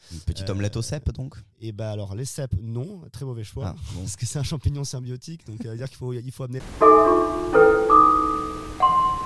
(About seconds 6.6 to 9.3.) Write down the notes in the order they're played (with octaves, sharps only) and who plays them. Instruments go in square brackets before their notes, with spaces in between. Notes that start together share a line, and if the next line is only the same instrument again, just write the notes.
[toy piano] D#4 F#4 A4 E5 G#5 D6
D4 F4 C#6
C#4 E4 A4 B4 G5
D#4 D6 D#6
F#5 C6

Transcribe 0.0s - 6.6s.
une petite Euh, omelette au cèpe donc? Et bah alors les cèpes, non, très mauvais choix. Ah, bon. Parce que c'est un champignon symbiotique, donc ça veut dire qu'il faut, il faut amener